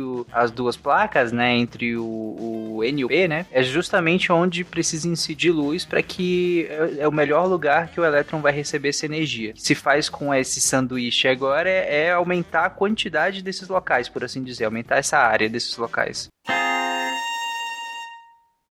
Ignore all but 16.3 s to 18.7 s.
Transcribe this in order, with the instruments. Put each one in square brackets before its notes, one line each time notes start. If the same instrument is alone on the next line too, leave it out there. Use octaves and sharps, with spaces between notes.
[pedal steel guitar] C4 F4 G#4 [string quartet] A#5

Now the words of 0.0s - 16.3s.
o, as duas placas, né? Entre o, o N e o P, né? É justamente onde precisa incidir luz para que é, é o melhor lugar que o elétron vai receber essa energia. O que se faz com esse sanduíche agora é, é, aumentar a quantidade desses locais, por assim dizer, aumentar essa área desses locais.